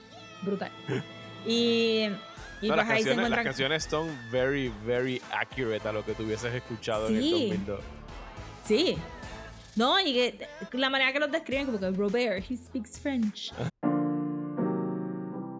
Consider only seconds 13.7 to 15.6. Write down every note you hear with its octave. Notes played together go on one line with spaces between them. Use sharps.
D3 F3 A#3 D4 F4
C3 D#3 F#3 A#3
C3 E3 G3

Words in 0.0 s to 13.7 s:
Brutal. Y, y No, pues las, canciones, las encuentran. canciones son very, very accurate a lo que tú hubieses escuchado en el Sí. 2002. Sí. No, y que la manera que los describen, como que Robert, he speaks French.